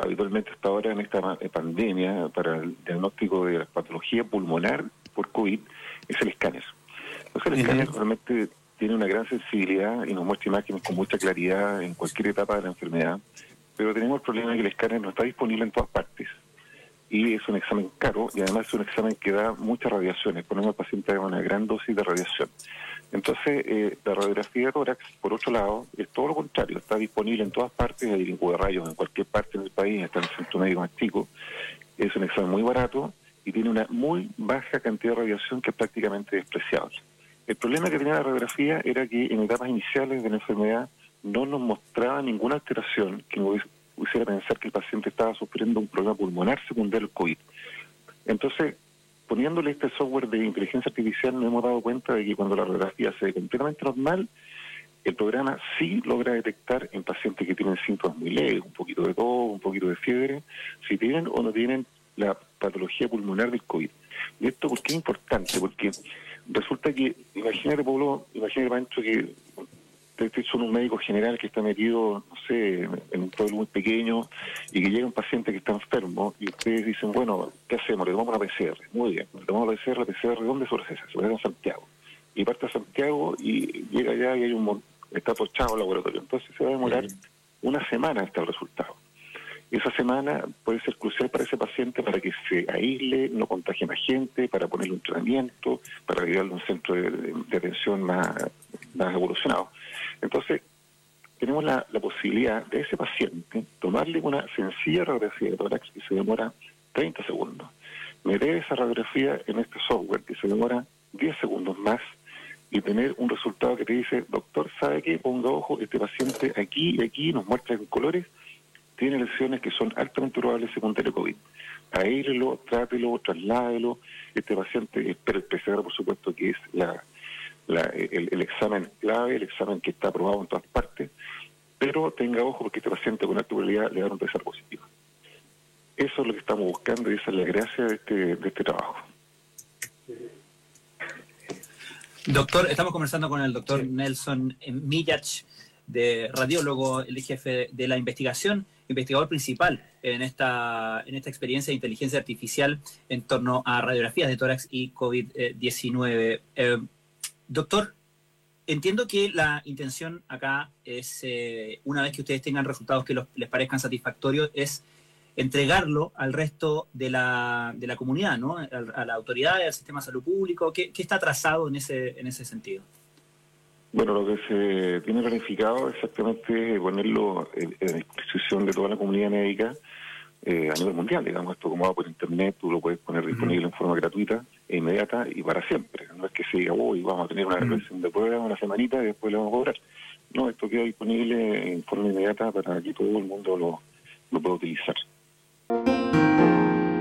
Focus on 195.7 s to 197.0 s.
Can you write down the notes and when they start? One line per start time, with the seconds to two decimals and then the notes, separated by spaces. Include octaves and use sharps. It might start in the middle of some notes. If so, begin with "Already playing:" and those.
Already playing: A#3 F4 A#4 F5
195.86 C4
196.13 D#3
196.38 D#3 F3 A#3 F4 G#4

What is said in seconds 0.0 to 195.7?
habitualmente hasta ahora en esta pandemia para el diagnóstico de la patología pulmonar por COVID es el escáner. Entonces el escáner realmente tiene una gran sensibilidad y nos muestra imágenes con mucha claridad en cualquier etapa de la enfermedad, pero tenemos el problema de que el escáner no está disponible en todas partes y es un examen caro y además es un examen que da muchas radiaciones, ponemos al paciente una gran dosis de radiación. Entonces, eh, la radiografía de tórax, por otro lado, es todo lo contrario, está disponible en todas partes, hay de rayos en cualquier parte del país, está en el centro médico más chico, es un examen muy barato y tiene una muy baja cantidad de radiación que es prácticamente despreciable. El problema que tenía la radiografía era que en etapas iniciales de la enfermedad no nos mostraba ninguna alteración que nos pusiera pensar que el paciente estaba sufriendo un problema pulmonar secundario al COVID. Entonces, poniéndole este software de inteligencia artificial nos hemos dado cuenta de que cuando la radiografía se ve completamente normal, el programa sí logra detectar en pacientes que tienen síntomas muy leves, un poquito de tos, un poquito de fiebre, si tienen o no tienen la patología pulmonar del COVID. ¿Y esto por qué es importante? Porque resulta que, imagínate, Pablo, imagínate, Pancho, que son un médico general que está metido, no sé, en un pueblo muy pequeño y que llega un paciente que está enfermo y ustedes dicen, bueno, ¿qué hacemos? Le tomamos una PCR. Muy bien, le tomamos la PCR, la PCR, ¿dónde se procesa? Se en Santiago. Y parte a Santiago y llega allá y hay un está tochado el laboratorio. Entonces se va a demorar una semana hasta el resultado. Esa semana puede ser crucial para ese paciente para que se aísle, no contagie más gente, para ponerle un tratamiento, para llevarle a un centro de, atención más, más evolucionado. Entonces, tenemos la, posibilidad de ese paciente tomarle una sencilla radiografía de tórax que se demora 30 segundos, meter esa radiografía en este software que se demora 10 segundos más y tener un resultado que te dice, doctor, ¿sabe qué? Ponga ojo, este paciente aquí y aquí nos muestra en colores tiene lesiones que son altamente probables secundarias COVID. Aírelo, trátelo, trasládelo. Este paciente espera el PCR, por supuesto, que es la, el, examen clave, el examen que está aprobado en todas partes, pero tenga ojo porque este paciente con alta probabilidad le da un PCR positivo. Eso es lo que estamos buscando y esa es la gracia de este, de este trabajo. Doctor, estamos conversando con el doctor Nelson Millach de radiólogo, el jefe de la investigación, investigador principal en esta, en esta experiencia de inteligencia artificial en torno a radiografías de tórax y COVID-19. Eh, doctor, entiendo que la intención acá es, eh, una vez que ustedes tengan resultados que les parezcan satisfactorios, es entregarlo al resto de la, de la comunidad, ¿no? A, la autoridad, al sistema de salud público. ¿Qué, ¿Qué, está trazado en ese, en ese sentido? Bueno, lo que se tiene planificado exactamente ponerlo en, disposición de toda la comunidad médica eh, a nivel mundial, digamos, esto como va por internet, tú lo puedes poner disponible en forma gratuita e inmediata y para siempre. No es que se diga, uy, vamos a tener una represión de prueba una semanita y después le vamos a cobrar. No, esto queda disponible en forma inmediata para que todo el mundo lo, lo pueda utilizar.